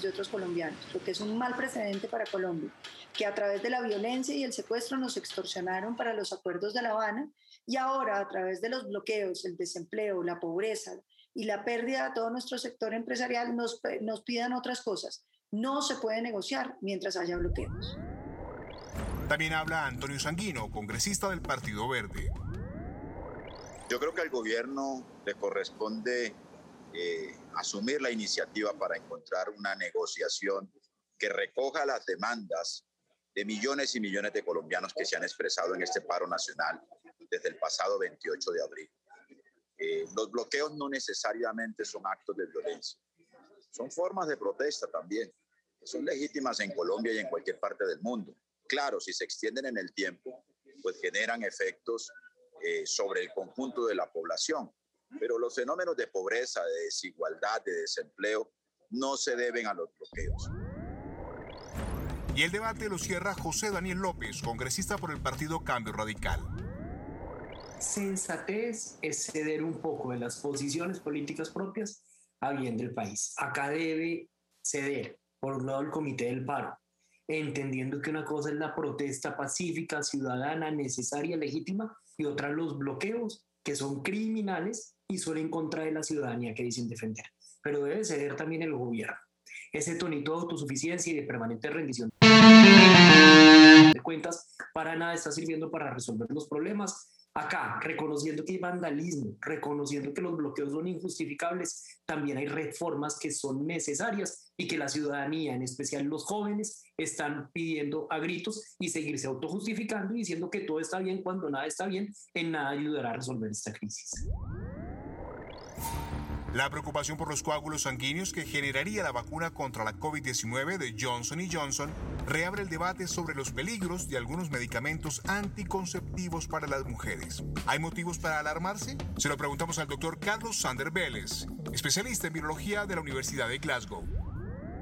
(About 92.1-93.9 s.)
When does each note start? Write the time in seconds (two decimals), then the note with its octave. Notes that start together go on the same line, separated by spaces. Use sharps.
92.23 A3
92.42 A3
92.64 G3
92.78 F#3
92.95 F3
93.09 D#3